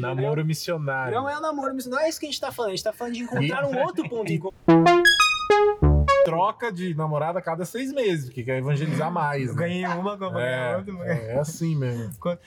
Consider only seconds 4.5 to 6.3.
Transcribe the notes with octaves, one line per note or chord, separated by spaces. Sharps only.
E3
F4
G#6
D#6
G#4
D2
C#5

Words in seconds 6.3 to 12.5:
troca de namorada a cada seis meses, porque quer evangelizar mais. Eu né? ganhei uma, como ganhei outra. É, é assim mesmo.